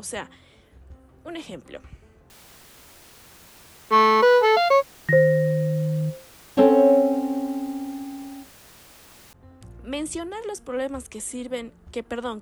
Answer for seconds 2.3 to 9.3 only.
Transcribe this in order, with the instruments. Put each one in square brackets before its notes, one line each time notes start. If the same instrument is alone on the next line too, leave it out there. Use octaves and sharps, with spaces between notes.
[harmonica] A3
B4
A4
F5
C#5
[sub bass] D#3 [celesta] C5 A#6
[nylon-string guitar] C4 C#4 A4 C5 C#5 F#5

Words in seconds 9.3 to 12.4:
Mencionar los problemas que sirven, que perdón,